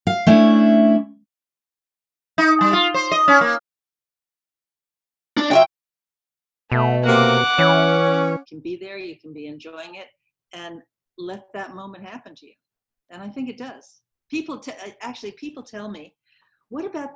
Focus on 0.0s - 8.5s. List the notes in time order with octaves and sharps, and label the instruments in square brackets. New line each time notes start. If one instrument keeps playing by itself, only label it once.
[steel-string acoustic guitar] F5
A3 C#4 D4 E4
[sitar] D#4
G3
F4
C5
D#5
C#4
A#3
[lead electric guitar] D4
[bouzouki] F#3 F4 E5 [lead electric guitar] G5
[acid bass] B2 [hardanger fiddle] A3
[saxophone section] C3 A#3 [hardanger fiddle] F#5 D6
[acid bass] E3 [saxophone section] C#4 C#5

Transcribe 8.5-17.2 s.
can be there, you can be enjoying it, and let that moment happen to you. And I think it does. People t- actually, people tell me, what about